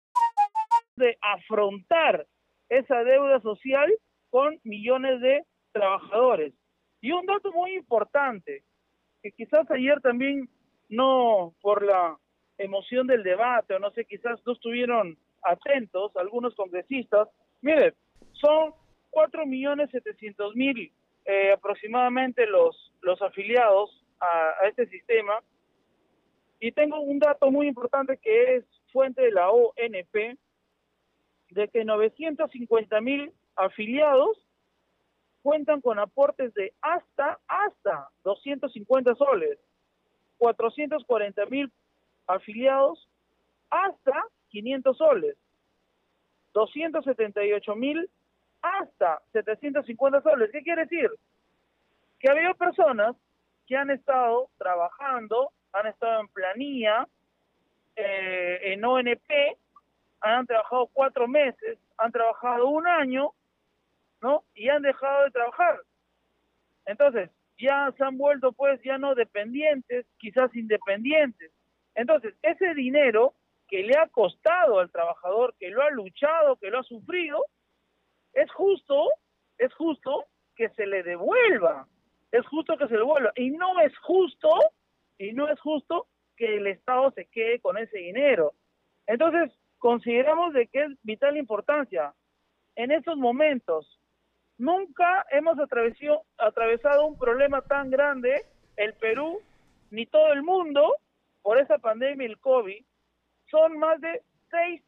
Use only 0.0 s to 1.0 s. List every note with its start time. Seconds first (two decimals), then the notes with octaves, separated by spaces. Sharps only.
0.16 B5
0.20 A#5
0.37 G#5
0.55 A5
0.71 A#5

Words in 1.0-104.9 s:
de afrontar esa deuda social con millones de trabajadores. Y un dato muy importante, que quizás ayer también no por la emoción del debate o no sé, quizás no estuvieron atentos algunos congresistas, mire, son cuatro millones setecientos mil eh, aproximadamente los, los afiliados a, a este sistema. Y tengo un dato muy importante que es fuente de la ONP, de que 950 mil afiliados cuentan con aportes de hasta, hasta 250 soles, 440 mil afiliados hasta 500 soles, 278 mil hasta 750 soles. ¿Qué quiere decir? Que había personas que han estado trabajando, han estado en planilla, eh, en ONP, han trabajado cuatro meses, han trabajado un año, ¿no? Y han dejado de trabajar. Entonces, ya se han vuelto pues ya no dependientes, quizás independientes. Entonces, ese dinero que le ha costado al trabajador, que lo ha luchado, que lo ha sufrido, es justo, es justo que se le devuelva, es justo que se le devuelva. Y no es justo, y no es justo que el Estado se quede con ese dinero. Entonces, consideramos de que es vital importancia. En estos momentos, nunca hemos atravesado, un problema tan grande, el Perú, ni todo el mundo, por esa pandemia, el COVID. Son más de 6